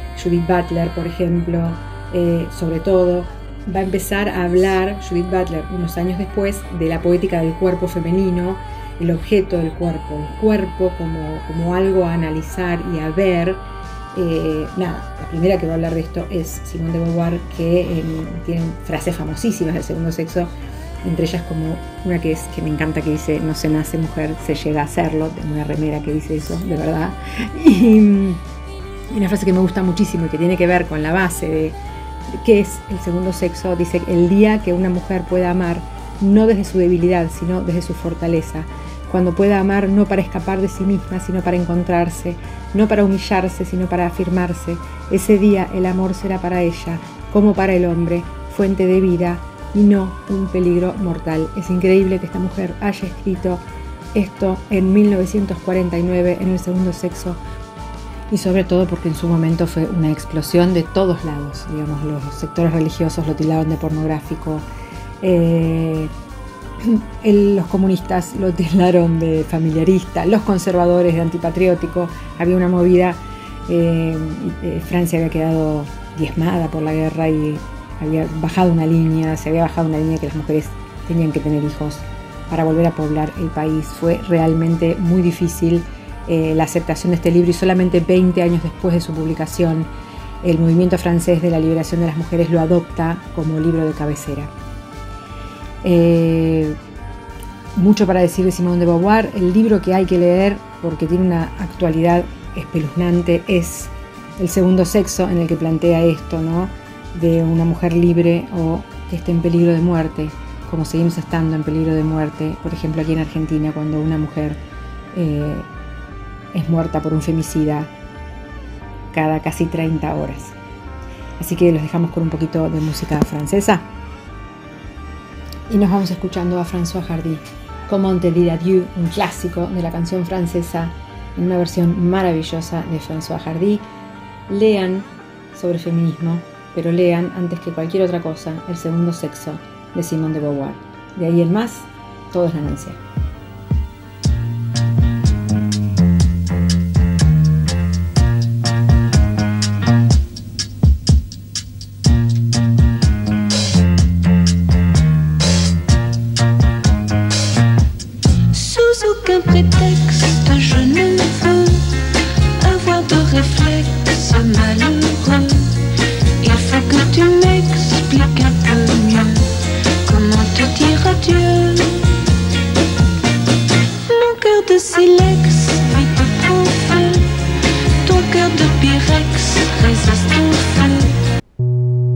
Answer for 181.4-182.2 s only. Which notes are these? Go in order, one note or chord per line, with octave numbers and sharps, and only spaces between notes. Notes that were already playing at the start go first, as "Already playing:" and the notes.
B2